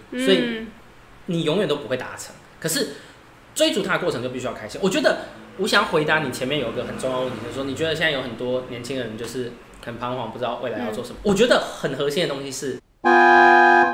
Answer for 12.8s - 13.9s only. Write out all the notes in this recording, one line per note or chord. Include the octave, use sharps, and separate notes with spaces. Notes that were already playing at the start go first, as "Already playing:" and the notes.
B3 F4 G5 G#5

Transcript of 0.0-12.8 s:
你，所以你永远都不会达成。可是追逐它的过程就必须要开心。我觉得我想要回答你前面有一个很重要的问题，就是说你觉得现在有很多年轻人就是很彷徨，不知道未来要做什么。我觉得很核心的东西是。